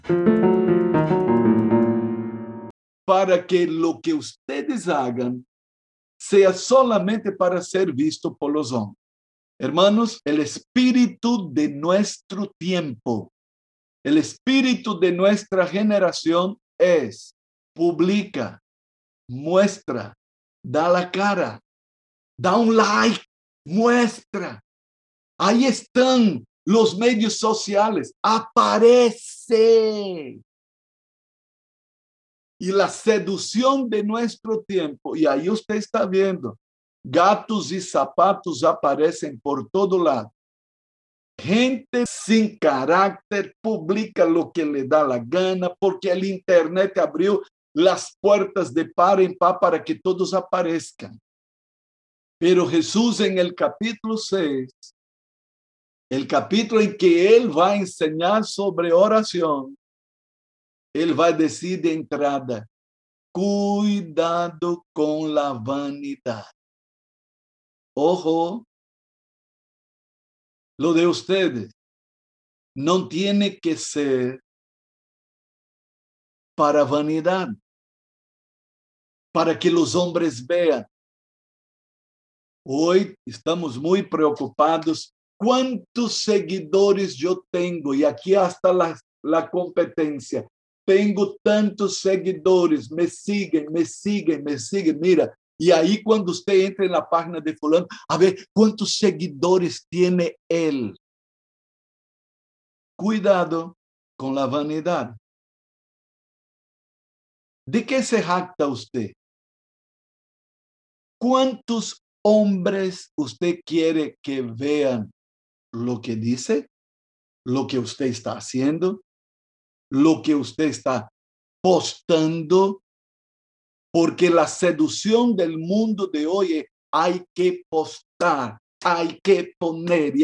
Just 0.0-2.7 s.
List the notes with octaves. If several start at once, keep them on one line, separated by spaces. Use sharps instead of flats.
F3
A3
F#3
F3
D#3
F#3
A#2
A2
A#2